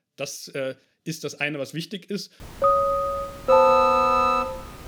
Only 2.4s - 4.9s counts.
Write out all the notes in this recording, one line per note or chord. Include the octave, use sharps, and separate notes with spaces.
C#5 D#6
B3 C5 A5 E6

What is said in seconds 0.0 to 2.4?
Das äh, ist das eine, was wichtig ist.